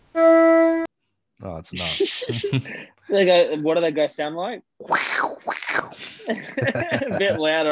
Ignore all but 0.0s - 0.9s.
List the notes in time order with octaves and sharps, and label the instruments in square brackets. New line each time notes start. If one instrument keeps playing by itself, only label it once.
[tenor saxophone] E4